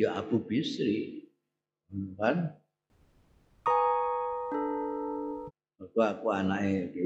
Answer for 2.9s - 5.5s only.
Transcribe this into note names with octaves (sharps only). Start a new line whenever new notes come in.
B4 G#5 A#5 C#6 D#6
D4 A4